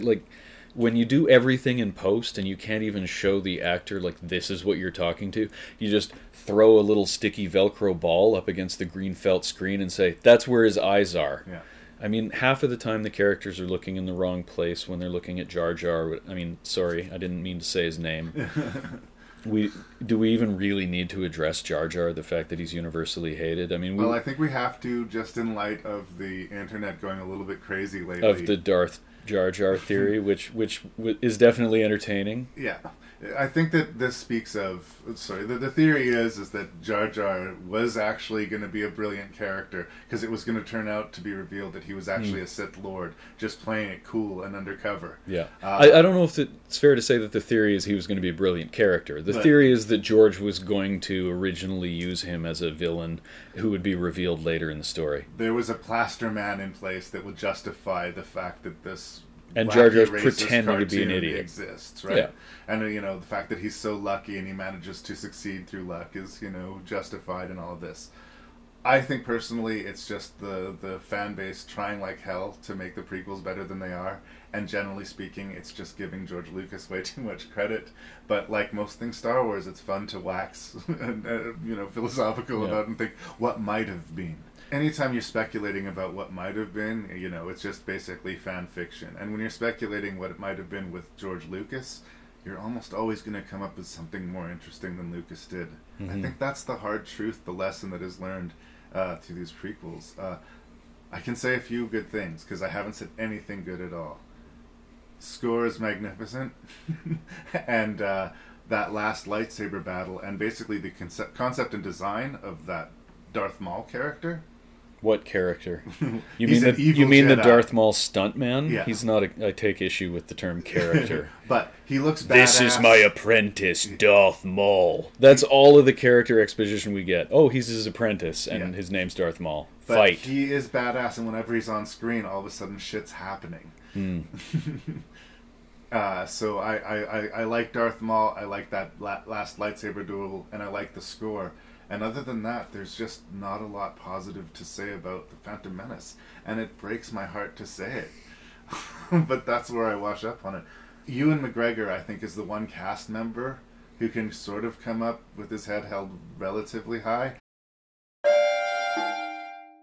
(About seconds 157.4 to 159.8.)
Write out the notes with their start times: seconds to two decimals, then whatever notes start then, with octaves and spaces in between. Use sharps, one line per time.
158.24 D5 F5 G5
158.97 D#4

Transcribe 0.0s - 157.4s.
Like when you do everything in post and you can't even show the actor like this is what you're talking to, you just throw a little sticky velcro ball up against the green felt screen and say that's where his eyes are. Yeah. I mean, half of the time the characters are looking in the wrong place when they're looking at Jar Jar. I mean, sorry, I didn't mean to say his name. we do we even really need to address Jar Jar the fact that he's universally hated? I mean, we, Well, I think we have to, just in light of the internet going a little bit crazy lately. of the Darth Jar Jar theory, which which is definitely entertaining. Yeah, I think that this speaks of. Sorry, the, the theory is is that Jar Jar was actually going to be a brilliant character because it was going to turn out to be revealed that he was actually Hmm. a Sith Lord, just playing it cool and undercover. Yeah, Uh, I, I don't know if it's fair to say that the theory is he was going to be a brilliant character. The But- theory is that George was going to originally use him as a villain who would be revealed later in the story. there was a plaster man in place that would justify the fact that this And Jar Jar's pretending to be an idiot. exists, right? Yeah. And you know the fact that he's so lucky and he manages to succeed through luck is you know justified in all of this. I think personally, it's just the the fan base trying like hell to make the prequels better than they are, and generally speaking, it's just giving George Lucas way too much credit. But like most things Star Wars, it's fun to wax and uh, you know philosophical Yeah. about and think what might have been. Anytime you're speculating about what might have been, you know, it's just basically fan fiction. And when you're speculating what it might have been with George Lucas, you're almost always going to come up with something more interesting than Lucas did. I Mhm. think that's the hard truth, the lesson that is learned uh, through these prequels. Uh, I can say a few good things because I haven't said anything good at all. Score is magnificent, and uh, that last lightsaber battle, and basically the concept, concept and design of that Darth Maul character. What character? You mean the you mean the Darth Maul stuntman? Yeah. He's not. A, I take issue with the term character. But he looks This is my apprentice, Darth Maul. That's all of the character exposition we get. Oh, he's his apprentice, and Yeah. his name's Darth Maul. But Fight. he is badass, and whenever he's on screen, all of a sudden shit's happening. Hmm. uh, so I, I, I, I like Darth Maul. I like that la- last lightsaber duel, and I like the score. And other than that, there's just not a lot positive to say about the Phantom Menace, and it breaks my heart to say it. but that's where I wash up on it. Ewan McGregor, I think, is the one cast member who can sort of come up with his head held relatively high.